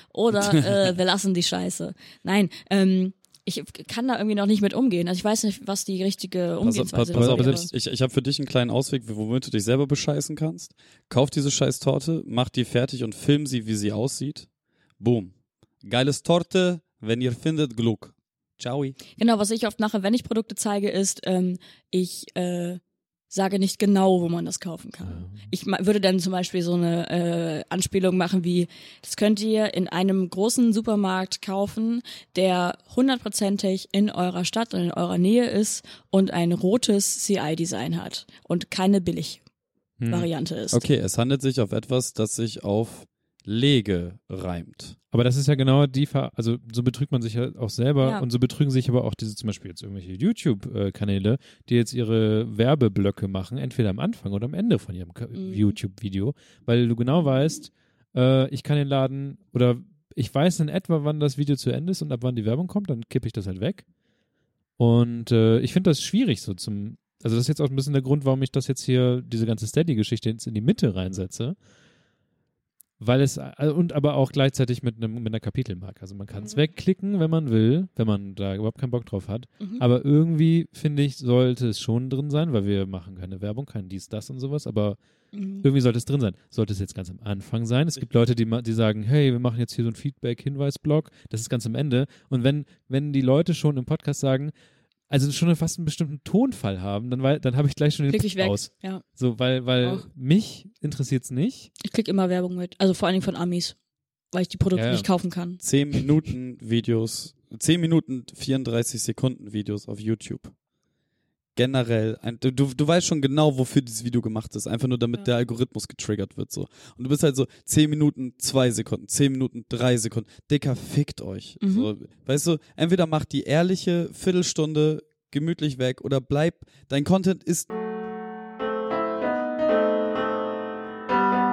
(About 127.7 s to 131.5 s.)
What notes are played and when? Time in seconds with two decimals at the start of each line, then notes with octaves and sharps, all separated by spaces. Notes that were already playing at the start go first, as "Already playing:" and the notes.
Already playing: F#3 A3
128.59 A3 C4
128.90 C4 E4
129.21 B3 D#4
129.59 D#4
129.69 A3 C4
130.15 A3 C4
131.09 G3 B3
131.32 G3 B3